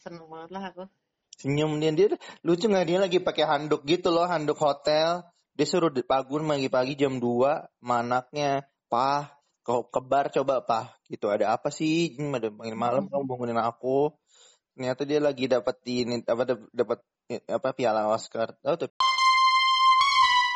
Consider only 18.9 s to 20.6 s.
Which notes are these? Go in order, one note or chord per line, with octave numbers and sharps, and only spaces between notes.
C6
C6
C#6
C6
B5